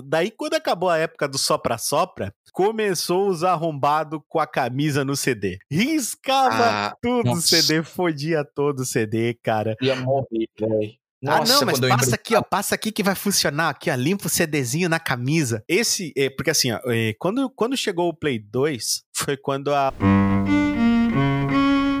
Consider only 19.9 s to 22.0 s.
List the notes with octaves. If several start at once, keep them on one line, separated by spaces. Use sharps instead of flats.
G2
D4
A#3
C#3
C#4